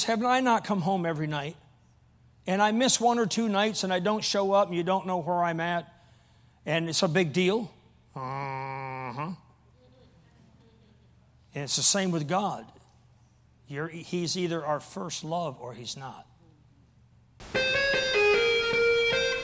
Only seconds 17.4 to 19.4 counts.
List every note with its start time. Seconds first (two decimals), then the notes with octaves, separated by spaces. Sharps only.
17.56 C5
17.75 C#5
17.94 C5
18.14 G#4
18.34 A#4
18.73 A#4
19.13 C5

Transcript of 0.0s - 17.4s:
Haven't I not come home every night? And I miss one or two nights and I don't show up and you don't know where I'm at. And it's a big deal. Uh huh. And it's the same with God. You're, he's either our first love or he's not.